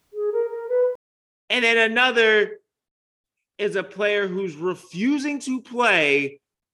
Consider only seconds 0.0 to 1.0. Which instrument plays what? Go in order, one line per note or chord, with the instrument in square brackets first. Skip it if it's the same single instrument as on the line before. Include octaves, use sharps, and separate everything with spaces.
[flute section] G#4
A#4
A#4
B4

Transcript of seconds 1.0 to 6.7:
And then another is a player who's refusing to play